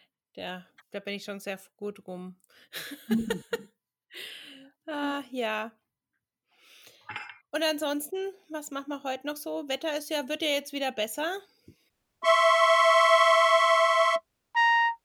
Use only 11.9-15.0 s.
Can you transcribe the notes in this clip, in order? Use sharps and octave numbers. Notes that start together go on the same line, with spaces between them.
E5 C6 C#6
A#5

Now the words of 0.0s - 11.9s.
Ja, da bin ich schon sehr gut rum. ah, ja. Und ansonsten, was machen wir heute noch so? Wetter ist ja, wird ja jetzt wieder besser.